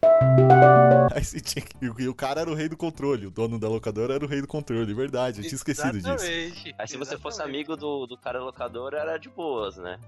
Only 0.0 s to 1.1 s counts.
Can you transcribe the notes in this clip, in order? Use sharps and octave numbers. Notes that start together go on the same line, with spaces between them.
E5
C3
G4
F#5
D5
A#3
C#5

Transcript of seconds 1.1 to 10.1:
Aí você tinha que... E o- o cara era o rei do controle, o dono da locadora era o rei do controle, verdade, eu tinha esquecido disso. Exatamente. Aí se você fosse amigo do, do cara locador, era de boas, né?